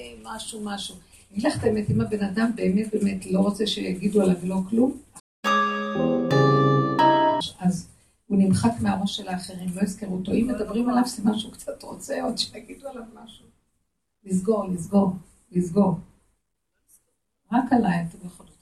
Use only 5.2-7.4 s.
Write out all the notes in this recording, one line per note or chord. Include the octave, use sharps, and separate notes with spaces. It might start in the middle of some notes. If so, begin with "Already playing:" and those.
G#3 C#5 D6 D#6
E2 G4 C5
C2 C#3 G#4 D5
D4 E4 D#5 A#5